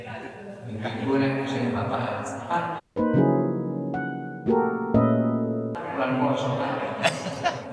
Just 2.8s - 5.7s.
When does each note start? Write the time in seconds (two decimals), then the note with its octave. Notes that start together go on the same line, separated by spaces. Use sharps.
2.96 A#3 D#4 B4 C5
3.14 C#3 F3 F#3 C#4 E4 G#4
3.94 F#5
4.46 A3 A#3 F#4 G4 A4 A#4
4.94 A#2 A3 C#4 B4 D#5 E5